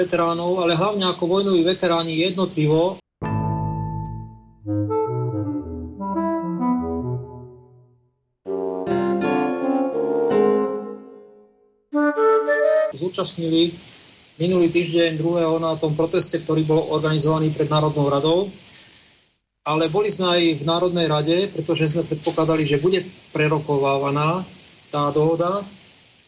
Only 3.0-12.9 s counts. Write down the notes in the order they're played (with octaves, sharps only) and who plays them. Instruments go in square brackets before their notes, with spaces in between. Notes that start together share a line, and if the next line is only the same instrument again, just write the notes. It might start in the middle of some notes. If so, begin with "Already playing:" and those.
[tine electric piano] G#1 A2 A5
[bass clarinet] G#2
A4
B2
G#2
D4
E2
G3
E4
F3
B3
E2
B2
[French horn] F#2 [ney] G4
[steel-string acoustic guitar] C3 G3 [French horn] F4
[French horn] D3 [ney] C4 [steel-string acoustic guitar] F4 A4 C#5
[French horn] C4 [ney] C#4
[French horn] D2 [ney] A#4
[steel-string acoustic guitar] G#3 C4 F#5
[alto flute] D4
A4
D5
D#5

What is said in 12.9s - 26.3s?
zúčastnili minulý týždeň druhého na tom proteste, ktorý bol organizovaný pred Národnou radou. Ale boli sme aj v Národnej rade, pretože sme predpokladali, že bude prerokovávaná tá dohoda.